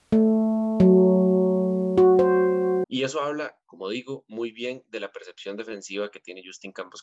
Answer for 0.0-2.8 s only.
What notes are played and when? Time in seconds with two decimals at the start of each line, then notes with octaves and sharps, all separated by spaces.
0.12 A3
0.80 F#3
1.98 F#4
2.19 C5